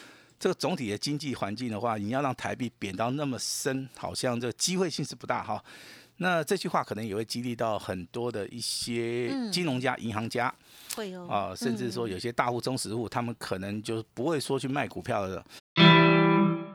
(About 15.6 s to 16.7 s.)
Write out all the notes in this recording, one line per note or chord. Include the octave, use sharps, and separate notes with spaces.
E3 G3